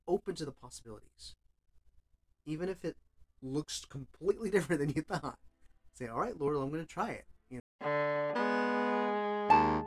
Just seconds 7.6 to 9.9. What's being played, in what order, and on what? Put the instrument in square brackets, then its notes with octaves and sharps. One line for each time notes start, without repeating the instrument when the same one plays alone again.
[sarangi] D3
[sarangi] G#3 [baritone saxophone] B3
[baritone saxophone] D#2 [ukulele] A5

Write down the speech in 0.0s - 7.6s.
open to the possibilities. Even if it looks completely different than you thought. Say, all right, Lord, I'm going to try it. You